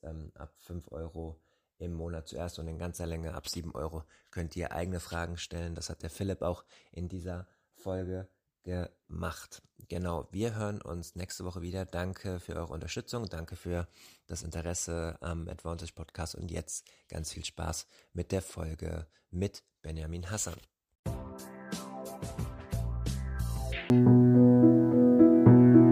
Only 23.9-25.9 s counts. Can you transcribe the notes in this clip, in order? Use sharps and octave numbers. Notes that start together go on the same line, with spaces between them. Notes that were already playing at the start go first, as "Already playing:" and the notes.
Already playing: B2
B2
B3
E4
B3
E4
B2
E4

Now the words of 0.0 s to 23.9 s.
ähm, ab fünf Euro im Monat zuerst und in ganzer Länge ab sieben Euro könnt ihr eigene Fragen stellen. Das hat der Philipp auch in dieser Folge gemacht. Genau, wir hören uns nächste Woche wieder. Danke für eure Unterstützung, danke für das Interesse am Advantage Podcast und jetzt ganz viel Spaß mit der Folge mit Benjamin Hassan.